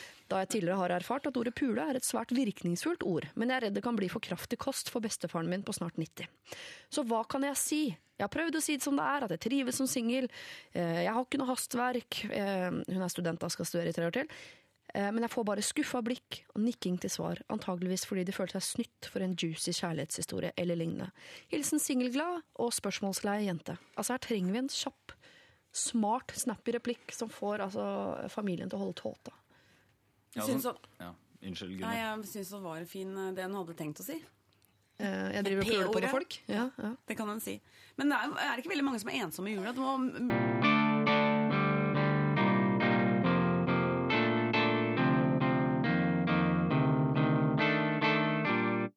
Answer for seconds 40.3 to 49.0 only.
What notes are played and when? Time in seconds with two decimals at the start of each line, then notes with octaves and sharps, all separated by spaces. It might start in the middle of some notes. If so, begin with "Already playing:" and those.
Already playing: C2 A#2 G3
40.63 D3 A3 D4 A4 D5
41.07 D3 A3 D4 A4 D5
41.49 D2 D3 G3
41.93 D2 D3 G3
42.37 C2 A#2 G3 A#3 D#4
42.80 C2 A#2 G3 A#3 D#4
43.23 F2 C3 F3 A#3
43.67 F2 C3 F3 A#3
44.10 A#2 A3 D4 A4
44.53 A#2 A3 D4 A4
44.97 D2 C3 F3 C4
45.40 D2 C3 F3 C4
45.84 F2 D#3 A#3
46.27 F2 D#3 A#3
46.70 D2 C3 D#3
47.15 D2 C3 D#3
47.58 D#3 A3 D4 A4
48.01 D#3 A3 D4 A4
48.45 A#2 G3 D4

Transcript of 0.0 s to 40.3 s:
Da jeg tidligere har erfart at ordet pule er et svært virkningsfullt ord, men jeg er redd det kan bli for kraftig kost for bestefaren min på snart 90. Så hva kan jeg si? Jeg har prøvd å si det som det er, at jeg trives som singel. Eh, Jeg har ikke noe hastverk. Eh, Hun er student og skal studere i tre år til. Eh, Men jeg får bare skuffa blikk og nikking til svar, antageligvis fordi de føler seg snytt for en juicy kjærlighetshistorie eller lignende. Hilsen singelglad og spørsmålsleie jente. Altså Her trenger vi en kjapp, smart, snappy replikk som får altså, familien til å holde tåta. Ja, Syns sånn- at- ja. Unnskyld, Nei, Gunnar. jeg syns det var fin, eh, det hun hadde tenkt å si. Eh, Jeg driver og puler på P-ordet. folk. Ja, ja. Det kan en si. Men det er, er det ikke veldig mange som er ensomme i jula? Det må